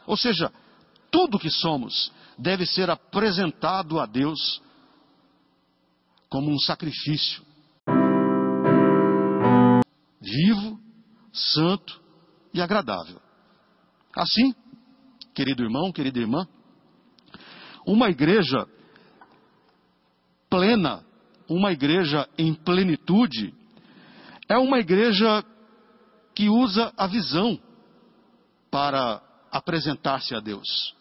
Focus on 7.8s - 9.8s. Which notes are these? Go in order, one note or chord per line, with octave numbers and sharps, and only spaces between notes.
C3 D#3 G3 C4 E4
C3 D#3 G3 C4 E4
B2 G3 B3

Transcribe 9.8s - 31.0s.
vivo, santo e agradável. Assim, querido irmão, querida irmã, uma igreja plena, uma igreja em plenitude, é uma igreja que usa a visão para apresentar-se a Deus.